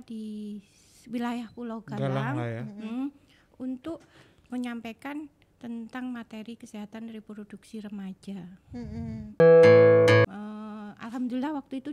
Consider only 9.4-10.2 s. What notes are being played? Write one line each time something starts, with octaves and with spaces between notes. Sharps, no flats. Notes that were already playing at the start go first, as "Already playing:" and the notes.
Already playing: E3
A2
A2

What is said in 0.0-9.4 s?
di wilayah Pulau Galang Galang, ya. mm, untuk menyampaikan tentang materi kesehatan reproduksi remaja. Mm-mm.